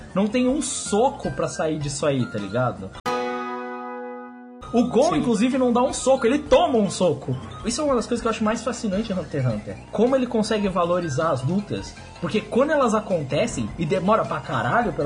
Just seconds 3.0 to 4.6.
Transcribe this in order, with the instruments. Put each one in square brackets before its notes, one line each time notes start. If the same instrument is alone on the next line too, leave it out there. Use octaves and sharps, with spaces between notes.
[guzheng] B3 F#4 [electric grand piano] B4 G#5 D#6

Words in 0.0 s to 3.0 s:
Não tem um soco pra sair disso aí, tá ligado?